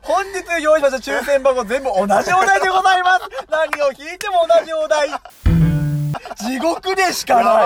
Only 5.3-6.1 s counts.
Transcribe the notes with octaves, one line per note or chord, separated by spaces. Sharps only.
E3
D3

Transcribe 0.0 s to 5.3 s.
本日用意しました抽選箱全部同じお題でございます。何を引いても同じお題。